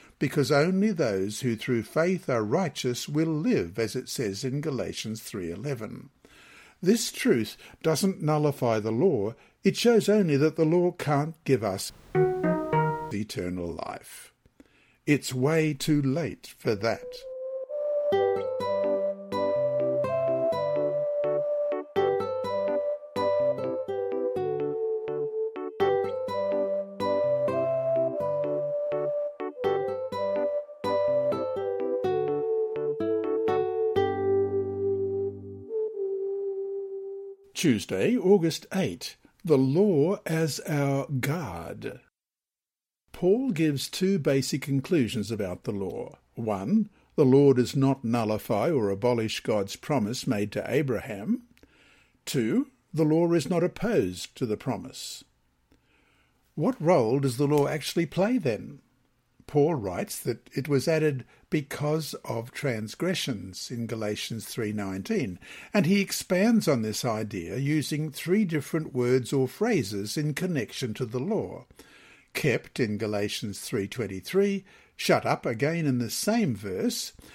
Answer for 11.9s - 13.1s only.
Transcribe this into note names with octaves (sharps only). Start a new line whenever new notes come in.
D#3 F#4
F3 D#4
D#3 A#4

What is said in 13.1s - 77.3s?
eternal life. It's way too late for that. Tuesday, August 8, The Law as Our Guard. Paul gives two basic conclusions about the law. One, the law does not nullify or abolish God's promise made to Abraham. Two, the law is not opposed to the promise. What role does the law actually play then? Paul writes that it was added because of transgressions in Galatians 3:19 and he expands on this idea using three different words or phrases in connection to the law kept in Galatians 3:23 shut up again in the same verse